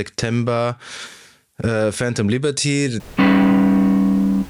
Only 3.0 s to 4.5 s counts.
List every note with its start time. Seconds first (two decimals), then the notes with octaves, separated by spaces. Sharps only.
3.19 G3 C#4 D#4 B4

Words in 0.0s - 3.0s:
September äh, Phantom Liberty.